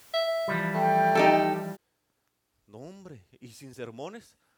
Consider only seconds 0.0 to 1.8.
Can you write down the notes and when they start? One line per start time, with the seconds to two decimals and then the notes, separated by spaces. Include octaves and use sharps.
0.14 E5
0.48 E3 F3 G3
0.74 A3 G5
1.15 D#4 G4 A4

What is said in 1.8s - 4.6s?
No, hombre, y sin sermones.